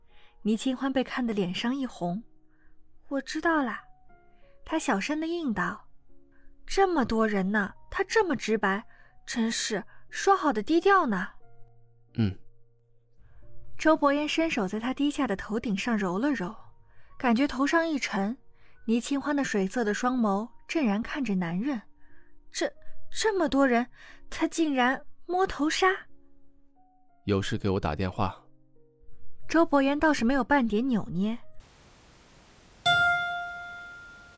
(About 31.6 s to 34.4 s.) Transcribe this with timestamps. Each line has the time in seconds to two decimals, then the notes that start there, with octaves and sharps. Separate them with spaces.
32.86 F5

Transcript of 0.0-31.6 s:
倪清欢被看得脸上一红，我知道啦，他小声的应道：“这么多人呢，他这么直白，真是说好的低调呢。”嗯。周伯言伸手在他低下的头顶上揉了揉，感觉头上一沉。倪清欢的水色的双眸震然看着男人，这这么多人，他竟然摸头杀。有事给我打电话。周伯言倒是没有半点扭捏，